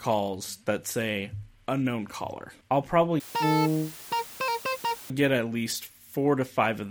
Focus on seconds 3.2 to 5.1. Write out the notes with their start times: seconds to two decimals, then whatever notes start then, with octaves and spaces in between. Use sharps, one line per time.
3.36 A#4
3.42 D#3 A4
4.12 A#4
4.41 C5
4.48 A#4
4.66 C5
4.85 A#4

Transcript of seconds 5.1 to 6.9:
get at least four to five of